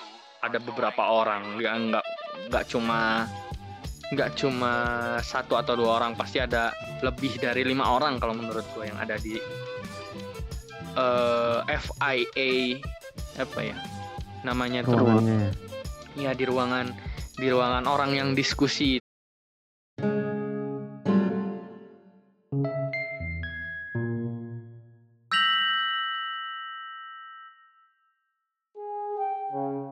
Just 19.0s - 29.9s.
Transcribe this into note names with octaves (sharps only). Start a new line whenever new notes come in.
C#3 G#3
F#3 G3 A3 C4 F4
C#3
E5
C7
E2
G#6
A#2
E6 G6 A#6 B6 F7 F#7
G#4
G5
C#3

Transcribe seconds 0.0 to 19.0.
ada beberapa orang. Nggak nggak nggak cuma nggak cuma satu atau dua orang. Pasti ada lebih dari lima orang kalau menurut gue yang ada di eh, FIA apa ya namanya tuh. Ruangannya. Ya di ruangan di ruangan orang yang diskusi